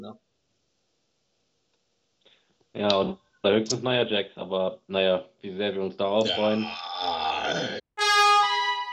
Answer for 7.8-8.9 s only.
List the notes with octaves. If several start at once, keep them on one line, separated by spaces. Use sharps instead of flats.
G#4
B5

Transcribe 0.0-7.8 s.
Ne? Ja, und da höchstens Nia Jax, aber naja, wie sehr wir uns darauf ja, freuen.